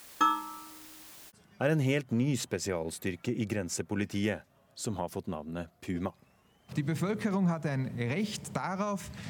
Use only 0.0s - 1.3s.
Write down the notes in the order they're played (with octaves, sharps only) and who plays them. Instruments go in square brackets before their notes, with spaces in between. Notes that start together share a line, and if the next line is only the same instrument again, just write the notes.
[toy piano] D#4 A#5 D6 E6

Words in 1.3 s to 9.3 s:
er en helt ny spesialstyrke i grensepolitiet, som har fått navnet Puma. Die Bevölkerung hat ein Recht darauf,